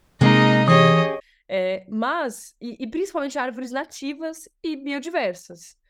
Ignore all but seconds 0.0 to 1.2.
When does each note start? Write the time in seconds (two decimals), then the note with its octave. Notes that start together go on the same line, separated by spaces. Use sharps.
0.21 C3 G#3 A#3 D#4 D#5
0.68 E3 C#4 G4 G#4 C#5 D#5 D#6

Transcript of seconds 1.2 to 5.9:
É, mas, e, e, principalmente árvores nativas e biodiversas.